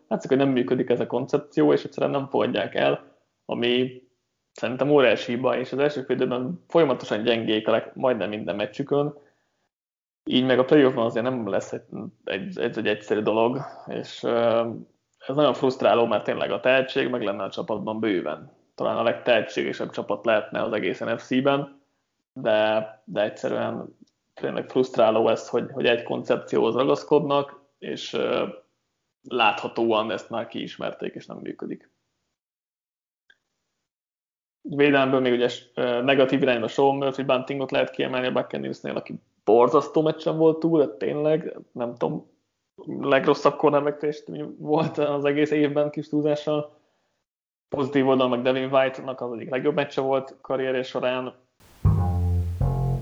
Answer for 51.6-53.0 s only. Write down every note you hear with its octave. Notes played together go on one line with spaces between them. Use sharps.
G#2 D#3 F3 G3
F2
F1